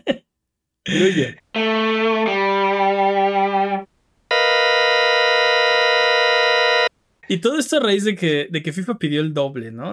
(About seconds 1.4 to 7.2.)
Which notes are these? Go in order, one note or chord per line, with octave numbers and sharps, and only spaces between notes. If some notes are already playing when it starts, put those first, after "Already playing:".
A3
G3
A#4 B4 D#5 F5 B5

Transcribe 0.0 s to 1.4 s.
Fluye.